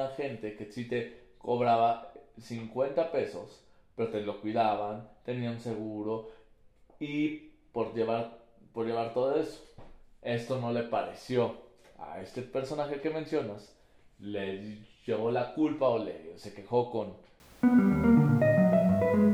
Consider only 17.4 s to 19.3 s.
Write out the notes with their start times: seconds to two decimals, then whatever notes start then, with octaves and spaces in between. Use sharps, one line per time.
17.63 B3
17.78 G3
17.92 D#2
18.04 A#3
18.17 D3
18.28 A#2
18.42 D#5
18.57 F#3
18.73 E5
18.89 G2
19.02 B4
19.14 G#3